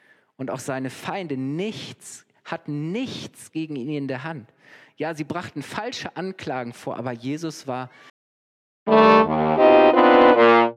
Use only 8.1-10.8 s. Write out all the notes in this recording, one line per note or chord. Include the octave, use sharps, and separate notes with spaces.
G2 D#3 G3 A3
D#2
B2 C4 D#4 F4 G4 D#5
B3 C4 D4 D#4 F4 B4
A#2 A#3